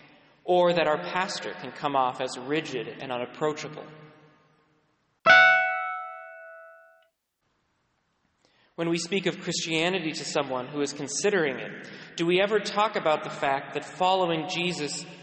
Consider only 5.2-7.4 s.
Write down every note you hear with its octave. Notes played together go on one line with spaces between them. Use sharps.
E5 F#5